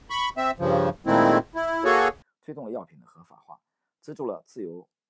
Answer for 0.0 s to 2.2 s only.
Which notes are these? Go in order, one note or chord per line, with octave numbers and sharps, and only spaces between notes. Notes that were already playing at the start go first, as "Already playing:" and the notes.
B5 C#6
C4 E5
G2 C#3 F3
A#2 D#3 G#3 A3 C4 E4
E4
A#3 F#4 G#4 A4 C#5